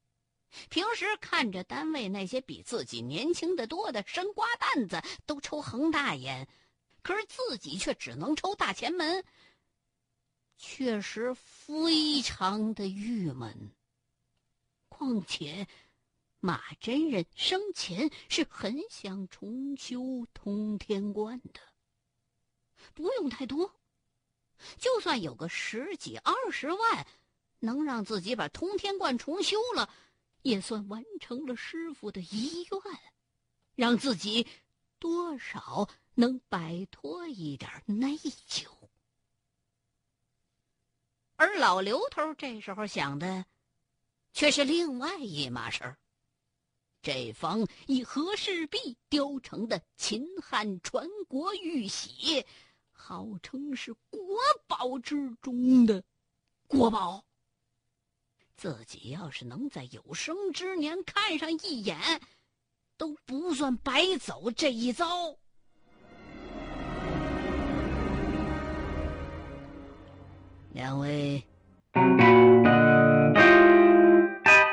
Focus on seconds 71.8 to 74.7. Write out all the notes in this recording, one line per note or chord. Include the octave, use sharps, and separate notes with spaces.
C3 F#3
A#2 F#4 B4 B5
D3 D#5 F#5
G#3 E4 F4 G4 C#5 D#5
G4 D#5 A5 B5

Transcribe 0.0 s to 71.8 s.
平时看着单位那些比自己年轻的多的生瓜蛋子都抽恒大烟，可是自己却只能抽大前门，确实非常的郁闷。况且，马真人生前是很想重修通天观的。不用太多，就算有个十几二十万，能让自己把通天观重修了，也算完成了师傅的遗愿，让自己多少能摆脱一点内疚。而老刘头这时候想的。却是另外一码事儿。这方以和氏璧雕成的秦汉传国玉玺，号称是国宝之中的国宝。自己要是能在有生之年看上一眼，都不算白走这一遭。两位